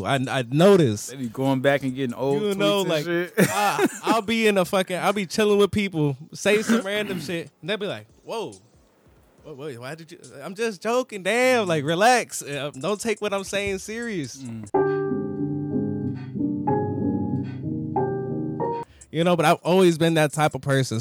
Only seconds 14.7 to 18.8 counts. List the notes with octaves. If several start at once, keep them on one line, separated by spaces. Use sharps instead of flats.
D3 G4 G5
G#3 C4
D3
G#3 C4
C3
G3 A#3 D4
C3 G#4 G#5
G3 A#3 D4
C3
D#3 A#3
C3 G4 G5
D#3 A#3
A#4 A#5